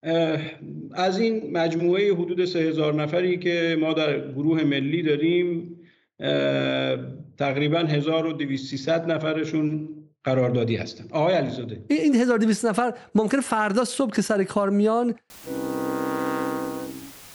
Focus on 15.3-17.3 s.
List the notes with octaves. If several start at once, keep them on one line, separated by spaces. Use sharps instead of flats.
C2 D#3 C#4 B4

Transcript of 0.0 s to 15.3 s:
از این مجموعه حدود 3000 نفری که ما در گروه ملی داریم تقریبا 1200 نفرشون قراردادی هستن. آقای علیزاده. این 1200 نفر ممکن فردا صبح که سر کار میان